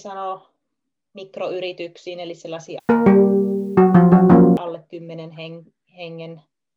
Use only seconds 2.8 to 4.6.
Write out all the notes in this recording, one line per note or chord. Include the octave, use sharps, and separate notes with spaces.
A#3 A#4
G3 G4
F#3 F#4
F3 F4
F#3 F#4
F3 F#3 A#3 C#4 F4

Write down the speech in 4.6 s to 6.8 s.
alle 10 hengen